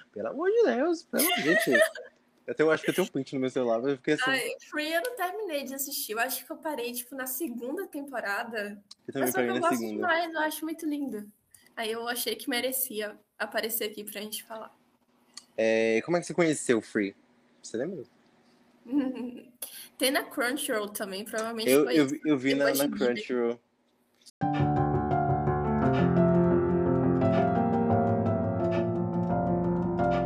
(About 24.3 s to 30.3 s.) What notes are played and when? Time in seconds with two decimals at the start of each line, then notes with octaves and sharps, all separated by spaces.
24.41 D3 G5
24.60 D2
24.76 D2 G5
24.94 D2
25.11 D2 F5
25.29 D2
25.47 D2
25.64 A3
25.82 C3 F5
25.99 F2
26.15 F3 E5
26.34 F3
26.51 F2
26.69 F3
26.86 C3
27.03 F2
27.21 A2 E5
27.37 G3 F5
27.55 A#3 G5
27.72 A#3 G5
27.90 A2 F5
28.07 A2
28.26 A2 E5
28.42 A2
28.59 F3 E5
28.77 A#2
28.95 F3
29.13 F3
29.29 C2 F5
29.47 F3
29.64 F3
29.83 F3
29.99 C2 F5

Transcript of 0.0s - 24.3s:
Pelo amor de Deus, pelo gente. Eu tenho, acho que eu tenho um print no meu celular, mas eu fiquei assim. Ai, Free eu não terminei de assistir. Eu acho que eu parei, tipo, na segunda temporada. eu também Mas só que parei eu na gosto segunda. demais, eu acho muito lindo. Aí eu achei que merecia aparecer aqui pra gente falar. É, como é que você conheceu o Free? Você lembra? Tem na Crunchyroll também, provavelmente Eu, eu, vi- eu vi na, na. Crunchyroll.